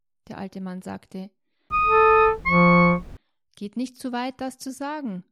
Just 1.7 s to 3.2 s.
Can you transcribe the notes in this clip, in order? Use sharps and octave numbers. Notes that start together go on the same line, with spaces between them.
D#6
A4
F3 C#6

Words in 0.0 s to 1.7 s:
Der alte Mann sagte